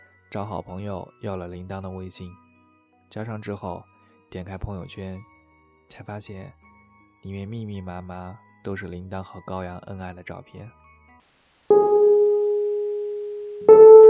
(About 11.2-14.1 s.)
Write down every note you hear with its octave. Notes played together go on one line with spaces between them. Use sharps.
G#4
A4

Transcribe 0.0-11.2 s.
找好朋友要了铃铛的微信，加上之后，点开朋友圈，才发现里面密密麻麻都是铃铛和高阳恩爱的照片。